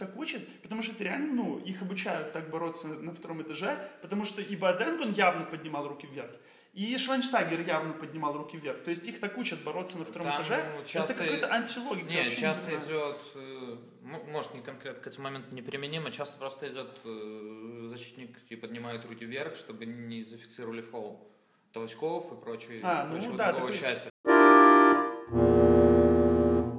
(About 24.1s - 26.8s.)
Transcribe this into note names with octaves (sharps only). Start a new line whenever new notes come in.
D4 E4 F4 G4 A#4 D5
E2 A#2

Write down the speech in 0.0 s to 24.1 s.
так учит, потому что это реально, ну, их обучают так бороться на, на втором этаже, потому что и Баденг, он явно поднимал руки вверх, и Швайнштайгер явно поднимал руки вверх, то есть их так учат бороться на втором Там, этаже, ну, часто- это какой-то антилогика. Не, вообще часто понимаю. идет, э, может, не конкретно к этому моменту неприменимо, часто просто идет э, защитник и поднимает руки вверх, чтобы не зафиксировали фол толчков и А, ну прочего да, другого такой- счастья.